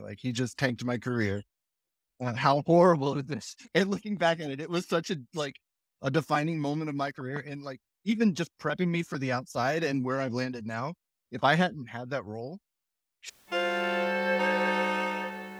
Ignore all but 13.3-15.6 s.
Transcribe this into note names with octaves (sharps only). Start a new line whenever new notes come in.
G3 F4 F#4 A4 C5
D#4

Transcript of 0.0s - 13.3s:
Like he just tanked my career. Uh, how horrible is this? And looking back at it, it was such a, like a defining moment of my career. And like, even just prepping me for the outside and where I've landed now, if I hadn't had that role,